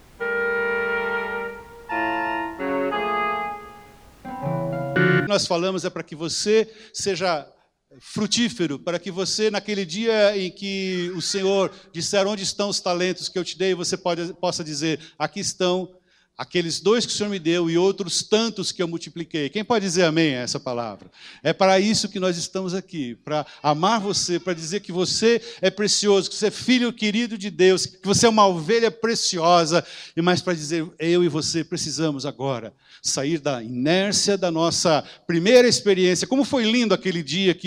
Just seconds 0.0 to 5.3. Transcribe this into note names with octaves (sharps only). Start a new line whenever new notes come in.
G3 A3 A#4
A2 E4 F4 A5 A#5
C#3 F#3
F3 A3 A#3 G#4
B3 C4
C#3 E3
F5
D3 F3 F#4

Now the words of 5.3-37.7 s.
nós falamos é para que você seja frutífero, para que você, naquele dia em que o Senhor disser onde estão os talentos que eu te dei, você pode, possa dizer: aqui estão aqueles dois que o Senhor me deu e outros tantos que eu multipliquei. Quem pode dizer amém a essa palavra? É para isso que nós estamos aqui, para amar você, para dizer que você é precioso, que você é filho querido de Deus, que você é uma ovelha preciosa, e mais para dizer, eu e você precisamos agora sair da inércia da nossa primeira experiência. Como foi lindo aquele dia que